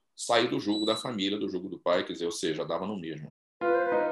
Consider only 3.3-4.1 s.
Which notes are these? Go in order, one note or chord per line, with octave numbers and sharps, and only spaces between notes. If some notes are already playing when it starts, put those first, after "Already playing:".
F4 B4
C5
B4
D#4